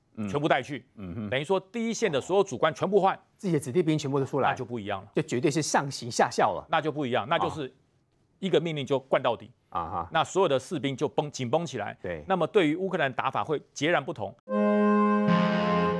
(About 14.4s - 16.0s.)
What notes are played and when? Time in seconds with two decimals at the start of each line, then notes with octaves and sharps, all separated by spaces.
14.50 G#3 C5
15.28 F2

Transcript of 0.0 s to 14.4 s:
全部带去，等于说第一线的所有主官全部换，自己的子弟兵全部都出来，那就不一样了，就绝对是上行下效了。那就不一样，那就是一个命令就灌到底啊哈，那所有的士兵就绷紧绷起来。对，那么对于乌克兰打法会截然不同。